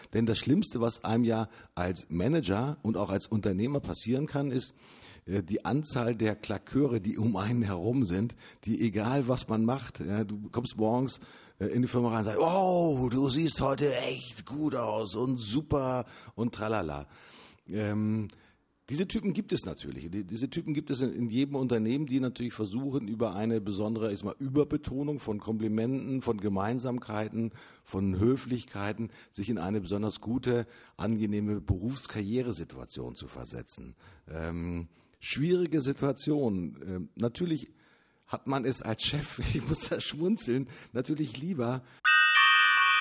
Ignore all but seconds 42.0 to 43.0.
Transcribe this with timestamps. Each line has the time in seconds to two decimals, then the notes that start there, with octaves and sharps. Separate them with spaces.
42.05 D#6 F#6 G6 A#6 E7 F#7
42.35 C#6 D6 A6 A#6 D7 G7
42.62 E7
42.77 C#6 F#6 G7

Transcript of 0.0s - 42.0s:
Denn das Schlimmste, was einem ja als Manager und auch als Unternehmer passieren kann, ist, äh, die Anzahl der Klaköre, die um einen herum sind, die egal was man macht, ja, du kommst morgens äh, in die Firma rein und sagst, oh, du siehst heute echt gut aus und super und tralala. Ähm, diese Typen gibt es natürlich. Diese Typen gibt es in, jedem Unternehmen, die natürlich versuchen, über eine besondere ich mal, Überbetonung von Komplimenten, von Gemeinsamkeiten, von Höflichkeiten, sich in eine besonders gute, angenehme Berufskarrieresituation zu versetzen. Ähm, schwierige Situation. Ähm, natürlich hat man es als Chef, ich muss da schmunzeln, natürlich lieber,